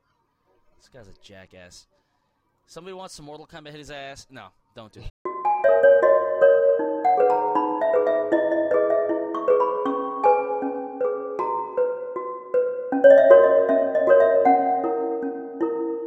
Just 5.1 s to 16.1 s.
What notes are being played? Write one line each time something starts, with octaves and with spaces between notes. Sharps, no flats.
F#4
G#5
A#4 C#5 E5
C#5
F#4 D#5
A#4 C#5
D#4
F#5
G#4 B4
A#5
D#4 B5
E5
G#4 B4
E5
E4 D#5
D#5
G#4 B4 D#5
E5
E4
C#6
G#4 B4
B5
C#4 C#6
G#4 B4 G#5
C#4
G#4 B4
F#4 A#5
B4
F#4
B4
C#4
C#5
D#5
E5
F#4 A#4 C#5
D#5
C#4 E5
D#5
F#4 A#4 C#5
E5
C#4 F#5
E4 A#4
C#4
E4 A#4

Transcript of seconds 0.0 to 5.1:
This guy's a jackass. Somebody wants some Mortal Kombat hit his ass? No, don't do that.